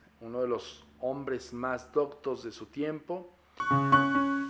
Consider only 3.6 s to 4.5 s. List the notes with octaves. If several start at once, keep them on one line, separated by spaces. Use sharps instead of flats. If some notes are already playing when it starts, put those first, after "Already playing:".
Already playing: C#6 F#6
C#3
C#4 C#6 F#6
C#4